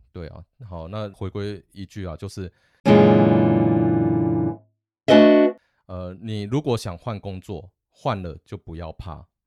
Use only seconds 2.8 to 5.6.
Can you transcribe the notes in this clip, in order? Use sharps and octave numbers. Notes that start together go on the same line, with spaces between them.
F#2 A#2 D3 E3 G#3
A3 D4 F#4 B4 D#5 E5